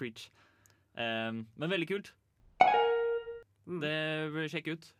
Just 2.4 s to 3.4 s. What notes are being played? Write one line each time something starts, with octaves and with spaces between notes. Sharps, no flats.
F#5
G#5
A#4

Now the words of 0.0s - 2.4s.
Preach. Um, men veldig kult.